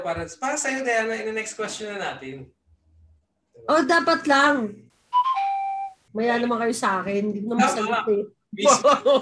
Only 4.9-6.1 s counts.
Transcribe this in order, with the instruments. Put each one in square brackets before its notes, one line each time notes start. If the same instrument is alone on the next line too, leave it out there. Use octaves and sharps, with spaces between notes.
[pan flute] B5
C6
G5